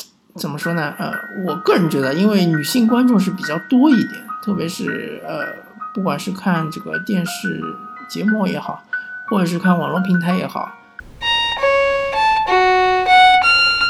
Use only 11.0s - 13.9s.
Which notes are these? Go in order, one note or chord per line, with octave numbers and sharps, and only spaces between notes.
A#5
C#5
A5
F#4
F#5
F6